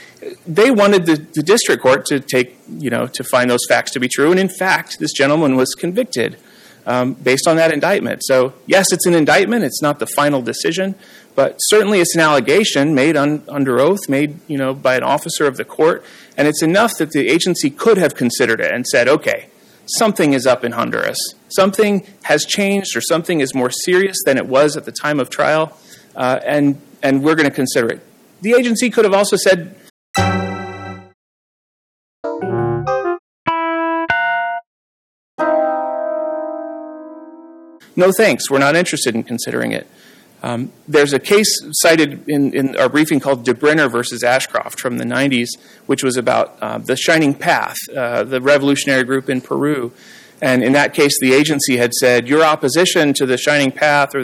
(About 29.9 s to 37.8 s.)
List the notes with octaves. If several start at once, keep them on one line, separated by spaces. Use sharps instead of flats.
G2 F#3 G5 E6 B6
D4 E4 A#4
A#2 F#3 G3 F#5
D2 F#5
G4 C5 D#6
F4
E4 B5
F5 A#5 F#6
C4 D#4 E4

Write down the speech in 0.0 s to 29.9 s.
They wanted the, the district court to take, you know, to find those facts to be true. And in fact, this gentleman was convicted um, based on that indictment. So, yes, it's an indictment. It's not the final decision, but certainly it's an allegation made un, under oath, made, you know, by an officer of the court. And it's enough that the agency could have considered it and said, okay, something is up in Honduras. Something has changed or something is more serious than it was at the time of trial, uh, and, and we're going to consider it. The agency could have also said,